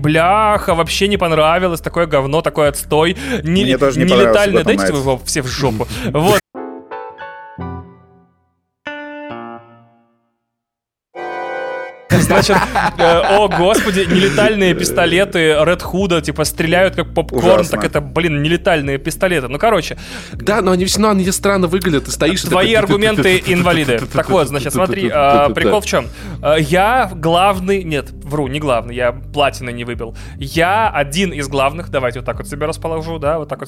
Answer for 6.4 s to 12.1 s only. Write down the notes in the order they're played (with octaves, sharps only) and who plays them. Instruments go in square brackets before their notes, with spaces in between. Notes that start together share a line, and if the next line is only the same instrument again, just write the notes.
[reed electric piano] C4 E4 F#4 G#4 A4
A4 B4 C#5 G5 A5 E6
C#5 A5 F#6 G#6
F2 B2 G4 F#5 B5 D6
[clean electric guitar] D4
A#2
[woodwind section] D#2 D3 F3 [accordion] B4 F#5 G5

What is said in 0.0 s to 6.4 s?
бляха, вообще не понравилось, такое говно, такой отстой. Не, Мне тоже не нелетальные, дайте вы его все в жопу. Вот,